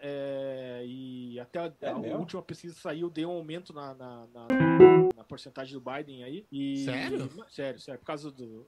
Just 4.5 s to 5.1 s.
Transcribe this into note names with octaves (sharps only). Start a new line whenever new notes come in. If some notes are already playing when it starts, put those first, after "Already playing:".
Already playing: C4
E3
E3 F#4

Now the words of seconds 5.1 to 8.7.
na porcentagem do Biden aí. E... Sério? Sério, sério, por causa do.